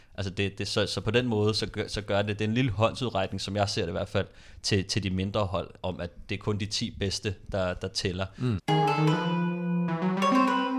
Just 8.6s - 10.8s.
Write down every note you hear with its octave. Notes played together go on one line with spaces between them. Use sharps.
D#3 G#4
D3 A4
D#3
B4
F3
E3
F#3
G3 C#5
C4 C5
B4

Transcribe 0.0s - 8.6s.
Altså det, det, så, så på den måde, så gør, så gør det, det er en lille håndsudrækning, som jeg ser det i hvert fald, til, til de mindre hold, om at det er kun de 10 bedste, der, der tæller. Mm.